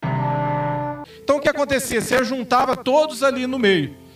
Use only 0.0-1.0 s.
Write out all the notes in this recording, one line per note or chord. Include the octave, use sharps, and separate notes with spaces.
G#1 G2 C3
D4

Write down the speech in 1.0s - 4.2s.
Então o que acontecia? Você juntava todos ali no meio.